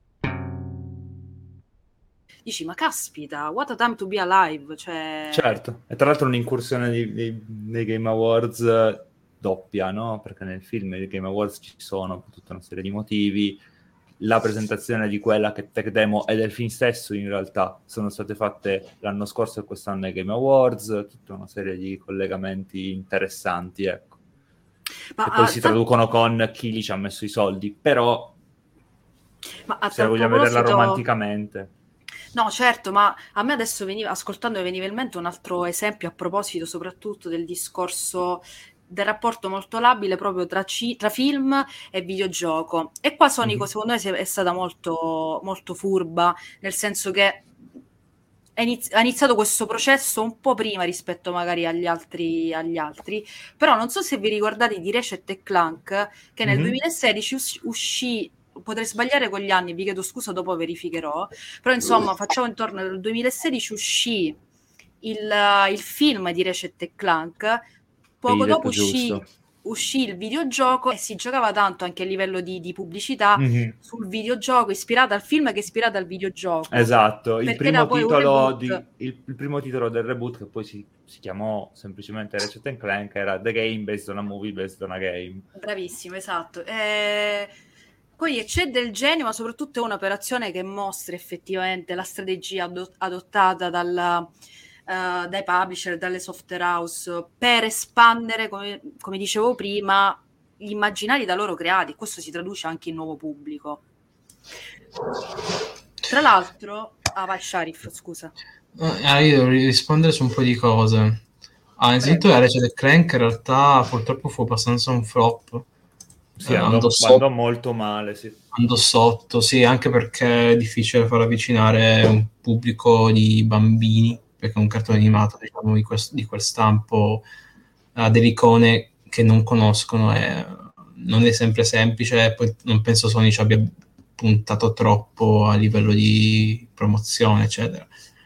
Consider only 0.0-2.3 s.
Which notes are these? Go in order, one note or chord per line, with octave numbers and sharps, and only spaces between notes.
F#2 C3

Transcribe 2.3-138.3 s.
dici ma caspita, what a time to be alive, cioè... Certo, e tra l'altro un'incursione dei, dei Game Awards doppia, no? Perché nel film dei Game Awards ci sono tutta una serie di motivi, la presentazione di quella che tech demo e del film stesso in realtà sono state fatte l'anno scorso e quest'anno ai Game Awards, tutta una serie di collegamenti interessanti, ecco. Ma, e poi uh, si traducono con chi lì ci ha messo i soldi, però ma se vogliamo vederla romanticamente. No, certo, ma a me adesso veniva, ascoltando veniva in mente un altro esempio a proposito soprattutto del discorso del rapporto molto labile proprio tra, ci- tra film e videogioco. E qua Sonic, mm-hmm. secondo me, è stata molto, molto furba, nel senso che ha iniziato questo processo un po' prima rispetto magari agli altri, agli altri, però non so se vi ricordate di Ratchet e Clank che nel mm-hmm. 2016 us- uscì potrei sbagliare con gli anni, vi chiedo scusa, dopo verificherò, però insomma facciamo intorno al 2016 uscì il, il film di Ratchet e Clank Poco dopo uscì, uscì, il videogioco e si giocava tanto anche a livello di, di pubblicità mm-hmm. sul videogioco, ispirata al film che è ispirata al videogioco. Esatto, il primo, titolo di, il, il primo, titolo del reboot che poi si, si chiamò semplicemente Ratchet Clank era The Game Based on a Movie Based on a Game. Bravissimo, esatto. E... Poi c'è del genio, ma soprattutto è un'operazione che mostra effettivamente la strategia adott- adottata dalla, uh, dai publisher, dalle software house, per espandere, come, come dicevo prima, gli immaginari da loro creati. Questo si traduce anche in nuovo pubblico. Tra l'altro, ah vai Sharif, scusa. Eh, io devo rispondere su un po' di cose. Ah, innanzitutto la Ratchet Clank in realtà purtroppo fu abbastanza un flop. Sì, andò, andò, sotto, andò molto male, sì. Andò sotto, sì, anche perché è difficile far avvicinare un pubblico di bambini perché un cartone animato diciamo, di, questo, di, quel stampo ha delle icone che non conoscono e non è sempre semplice, poi non penso Sony ci abbia puntato troppo a livello di promozione, eccetera.